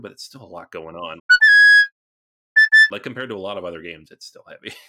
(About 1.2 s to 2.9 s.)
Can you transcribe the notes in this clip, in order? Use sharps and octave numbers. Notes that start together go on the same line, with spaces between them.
F#6
A6
G#6
A6
A6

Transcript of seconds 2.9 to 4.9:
Like compared to a lot of other games, it's still heavy.